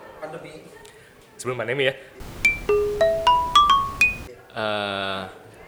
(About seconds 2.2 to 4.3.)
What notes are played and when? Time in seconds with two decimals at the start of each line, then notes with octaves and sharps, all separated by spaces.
2.45 D7
2.69 G#4
3.01 E5
3.27 B5
3.55 D6
3.70 C#6
4.01 D#7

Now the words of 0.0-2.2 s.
Pandemi. sebelum pandemi ya.